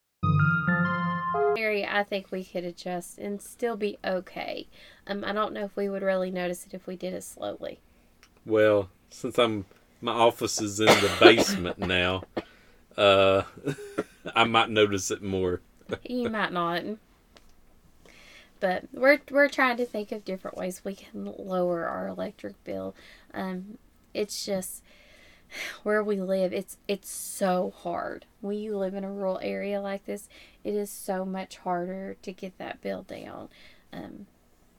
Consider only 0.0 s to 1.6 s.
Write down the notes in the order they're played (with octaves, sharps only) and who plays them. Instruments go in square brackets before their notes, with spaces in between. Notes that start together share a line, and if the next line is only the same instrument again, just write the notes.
[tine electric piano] G2 D3 E3 [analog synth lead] D#6
[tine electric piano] F6
[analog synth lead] F3 [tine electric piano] F6 A6
[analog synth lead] C6
[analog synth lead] G#4 [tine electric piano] F5